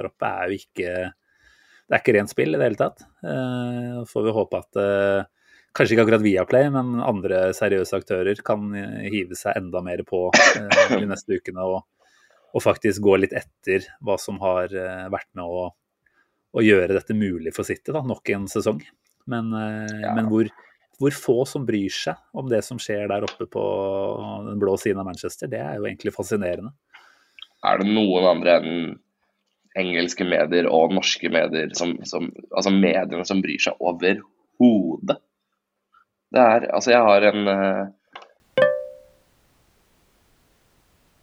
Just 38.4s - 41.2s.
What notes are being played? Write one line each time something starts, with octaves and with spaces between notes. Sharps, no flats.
C5 D5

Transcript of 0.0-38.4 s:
der oppe er jo ikke Det er ikke rent spill i det hele tatt. Eh, får vi håpe at eh, Kanskje ikke akkurat Viaplay, men andre seriøse aktører kan hive seg enda mer på eh, de neste ukene og, og faktisk gå litt etter hva som har vært med å, å gjøre dette mulig for City, da, nok en sesong. Men, Ja. men hvor, hvor få som bryr seg om det som skjer der oppe på den blå siden av Manchester, det er jo egentlig fascinerende. Er det noen andre enn engelske medier og norske medier som, som Altså mediene som bryr seg overhodet? Det er Altså, jeg har en eh,